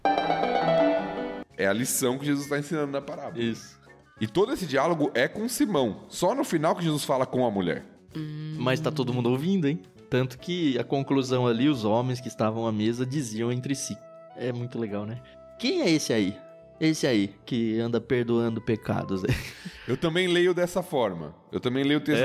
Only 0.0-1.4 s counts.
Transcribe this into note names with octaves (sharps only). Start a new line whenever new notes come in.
D4 G5
G5
E3
F#5
B3 G5
F#5
E3
E5
D4
G3
B3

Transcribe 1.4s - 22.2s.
É a lição que Jesus está ensinando na parábola. Isso. E todo esse diálogo é com Simão. Só no final que Jesus fala com a mulher. Hum. Mas tá todo mundo ouvindo, hein? Tanto que a conclusão ali, os homens que estavam à mesa diziam entre si. É muito legal, né? Quem é esse aí? Esse aí, que anda perdoando pecados. Eu também leio dessa forma. Eu também leio o texto É?